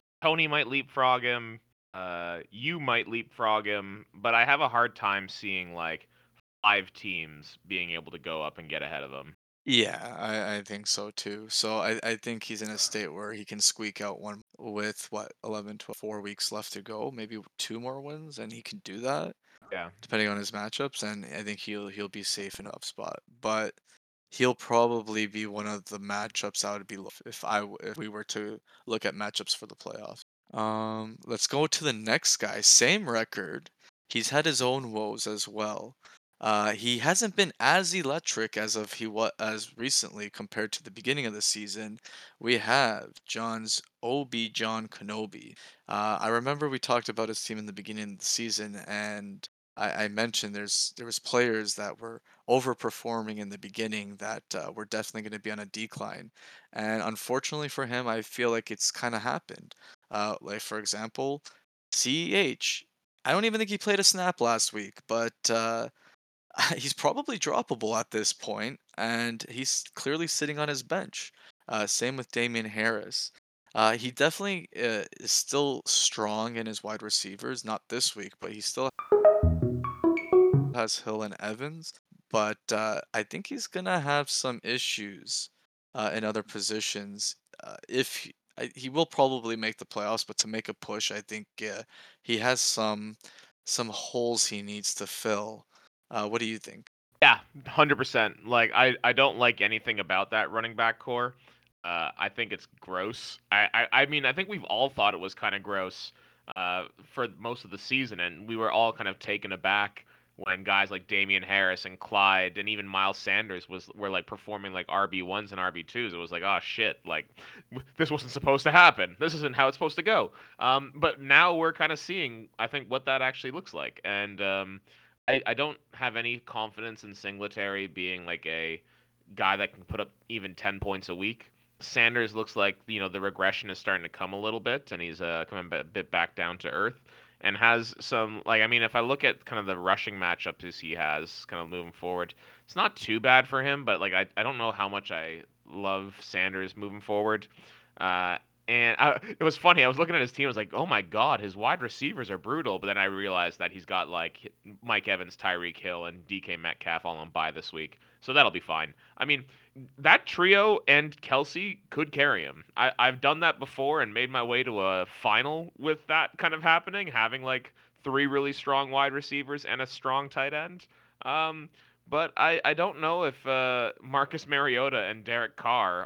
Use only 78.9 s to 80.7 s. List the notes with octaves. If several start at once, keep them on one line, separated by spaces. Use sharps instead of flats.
D6
G#4
D#5
E2
B2
C#6
E4
C#7
F#4
C#3